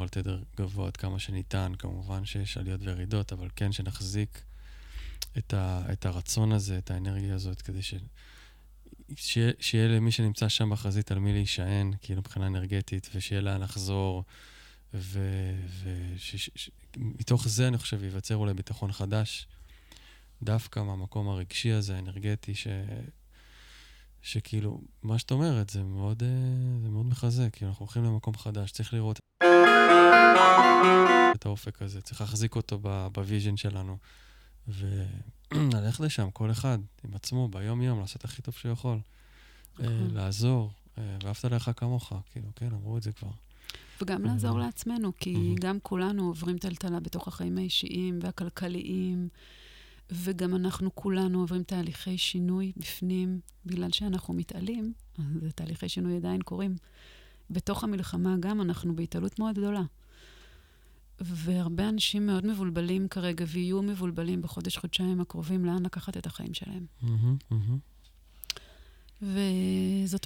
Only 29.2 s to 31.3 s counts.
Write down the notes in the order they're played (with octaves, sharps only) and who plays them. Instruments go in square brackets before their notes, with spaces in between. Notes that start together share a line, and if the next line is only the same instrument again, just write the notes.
[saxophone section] F3 [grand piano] G#6
[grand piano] G#6
[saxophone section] A#3 F4 G#4 [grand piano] G#6
[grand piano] F#6
[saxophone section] F3 [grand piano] D#6
[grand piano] D#6
[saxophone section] A#3 F4 G#4 [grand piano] F#6
[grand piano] F#6
[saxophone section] F#3 [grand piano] D#6
[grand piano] B5
C#6
[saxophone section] B3 [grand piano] B5
[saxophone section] F4
[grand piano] C#6
[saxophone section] F#3 [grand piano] D#6
[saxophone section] B3 F4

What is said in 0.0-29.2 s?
על תדר גבוה עד כמה שניתן, כמובן שיש עליות וירידות, אבל כן שנחזיק את, ה, את הרצון הזה, את האנרגיה הזאת, כדי ש, שיהיה, שיהיה למי שנמצא שם בחזית על מי להישען, כאילו מבחינה אנרגטית, ושיהיה לאן לחזור, ומתוך זה אני חושב ייווצר אולי ביטחון חדש, דווקא מהמקום הרגשי הזה, האנרגטי, ש... שכאילו, מה שאת אומרת, זה מאוד, אה, זה מאוד מחזק, כאילו אנחנו הולכים למקום חדש, צריך לראות